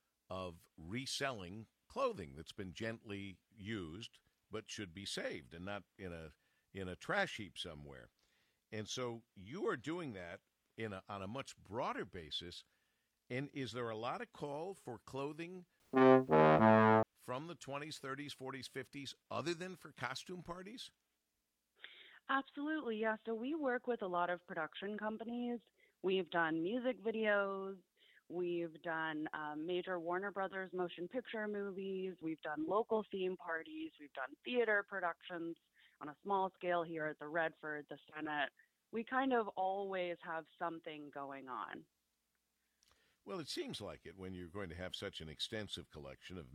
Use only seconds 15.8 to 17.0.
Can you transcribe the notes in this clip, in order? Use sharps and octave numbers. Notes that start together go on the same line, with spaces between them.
C3
D#2
A2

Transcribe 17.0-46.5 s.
from the 20s, 30s, 40s, 50s other than for costume parties? Absolutely, yeah. So we work with a lot of production companies. We've done music videos. We've done um, major Warner Brothers motion picture movies. We've done local theme parties. We've done theater productions on a small scale here at the Redford, the Senate. We kind of always have something going on. Well, it seems like it when you're going to have such an extensive collection of